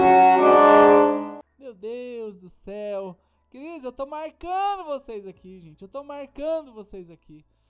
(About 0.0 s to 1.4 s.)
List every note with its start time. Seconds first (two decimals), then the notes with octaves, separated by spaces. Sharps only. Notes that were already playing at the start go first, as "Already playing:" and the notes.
Already playing: F#3 C#4 F#4
0.37 G#2 G#3 D4